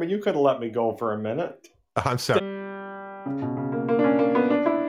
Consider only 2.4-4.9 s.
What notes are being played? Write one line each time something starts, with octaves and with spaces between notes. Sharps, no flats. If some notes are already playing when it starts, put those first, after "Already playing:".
Already playing: G3
C#3
B2
C#3
A#3
A#3
D4
C#4
A#3
B3
D4
E4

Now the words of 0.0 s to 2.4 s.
me? You could have let me go for a minute. I'm sorry.